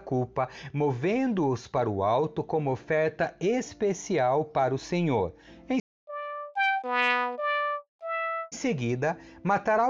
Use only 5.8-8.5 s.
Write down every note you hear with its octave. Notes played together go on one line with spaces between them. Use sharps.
D5
G5
B3
D5
E5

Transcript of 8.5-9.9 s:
seguida, matará